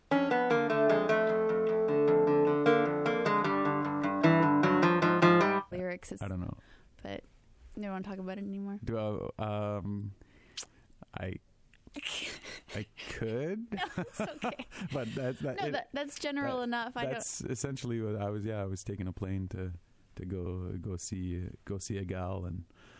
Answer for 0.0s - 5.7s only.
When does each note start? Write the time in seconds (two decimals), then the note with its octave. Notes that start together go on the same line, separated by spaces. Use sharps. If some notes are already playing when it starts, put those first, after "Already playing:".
0.11 F2 C#4
0.30 F2 B3
0.50 D3 A#3
0.70 D3 A3
0.89 F2 G#3
1.09 F2 A3
1.29 F2
1.49 F2
1.69 F2
1.88 D3
2.08 F2
2.27 D3
2.47 D3
2.66 D3 A#3
2.85 F2
3.06 F2 A#3
3.25 D3 G#3
3.44 G2 G3
3.65 D3
3.84 G2
4.03 G2
4.23 G2 E3
4.42 D3
4.63 G2 F#3
4.82 G2 F3
5.02 G#2 F3
5.22 G#2 F3
5.41 G#2 G3